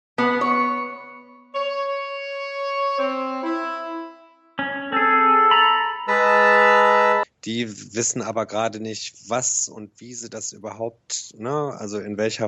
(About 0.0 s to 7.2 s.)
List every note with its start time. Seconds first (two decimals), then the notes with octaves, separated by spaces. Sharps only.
0.18 B3
0.41 C#5
1.55 C#5
2.99 C4
3.43 E4
4.59 C#4
4.92 C4 G#4 A4
5.51 A#5 B5
6.08 G#3 B4 A5 A#5 E6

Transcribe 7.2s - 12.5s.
die wissen aber gerade nicht, was und wie sie das überhaupt, ne, also in welcher